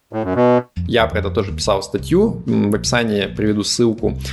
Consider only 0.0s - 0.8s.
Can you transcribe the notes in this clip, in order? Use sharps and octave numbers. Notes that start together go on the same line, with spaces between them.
A2
F#2
B2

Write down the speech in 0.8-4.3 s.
Я про это тоже писал статью, в описании приведу ссылку.